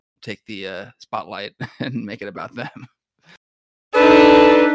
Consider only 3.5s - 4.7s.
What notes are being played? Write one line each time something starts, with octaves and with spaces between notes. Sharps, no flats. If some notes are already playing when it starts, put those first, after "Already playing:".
D4 D#4 A4 B4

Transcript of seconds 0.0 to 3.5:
take the uh, spotlight and make it about them.